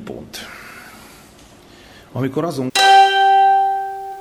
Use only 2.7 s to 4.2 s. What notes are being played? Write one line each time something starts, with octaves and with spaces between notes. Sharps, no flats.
G4 G5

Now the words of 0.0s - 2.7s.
pont. Amikor azon